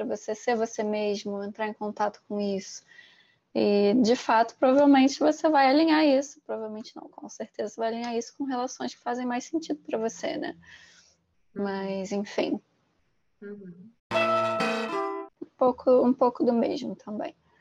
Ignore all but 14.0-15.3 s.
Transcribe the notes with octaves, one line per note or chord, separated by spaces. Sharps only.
A2 E5
A3
E4 G4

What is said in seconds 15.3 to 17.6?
um, pouco, um pouco do mesmo também.